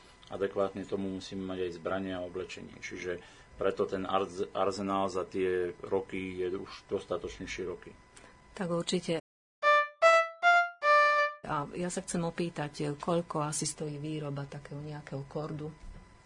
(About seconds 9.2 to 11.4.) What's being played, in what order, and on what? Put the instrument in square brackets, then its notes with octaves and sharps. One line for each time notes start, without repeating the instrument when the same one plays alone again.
[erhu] D5
E5
F5
D5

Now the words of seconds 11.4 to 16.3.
A ja sa chcem opýtať, koľko asi stojí výroba takého nejakého kordu?